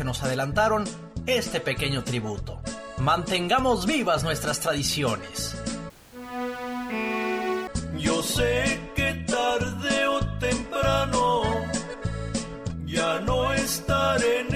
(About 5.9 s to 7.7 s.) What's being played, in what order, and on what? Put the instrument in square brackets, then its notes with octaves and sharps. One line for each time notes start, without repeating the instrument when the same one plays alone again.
[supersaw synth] B3
[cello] A3 [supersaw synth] F#4